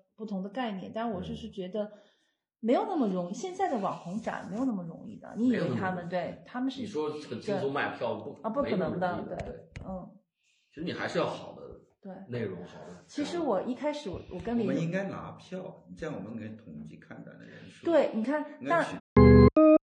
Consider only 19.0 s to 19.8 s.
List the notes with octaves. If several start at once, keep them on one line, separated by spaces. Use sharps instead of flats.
D#2 B2 G3 B3 G#4 C6
D#4 D#5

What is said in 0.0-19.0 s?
不同的概念。但我嗯就是觉得没有那么容易，现在的网红展没有那么容易的。你以为他们对他们是你说很轻松卖票不啊不可能的对，嗯其实你还是要好的对。内容，好的。其实我一开始我我跟李我们应该拿票，这样我们可以统计看展的人数。对，你看大